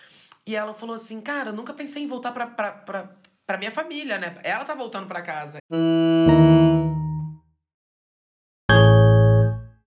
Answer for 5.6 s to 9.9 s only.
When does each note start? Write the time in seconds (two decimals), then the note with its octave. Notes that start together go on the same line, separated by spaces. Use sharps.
5.72 E3
6.26 D#2 D#3 A#5
8.69 A1 A2 G#4 C#5 G6 G#6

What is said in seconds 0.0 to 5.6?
E ela falou assim, cara, nunca pensei em voltar pra, pra, pra, pra minha família, né? Ela tá voltando pra casa.